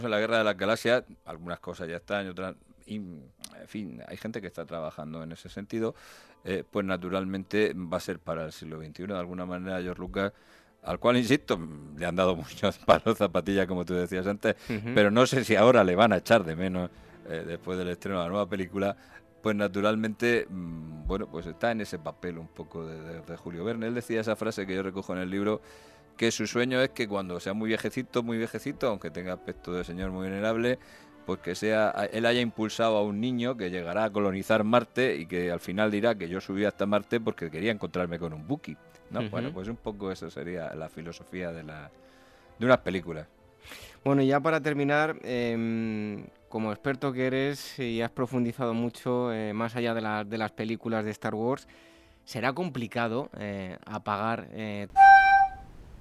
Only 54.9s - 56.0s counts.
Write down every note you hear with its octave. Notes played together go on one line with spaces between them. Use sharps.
G5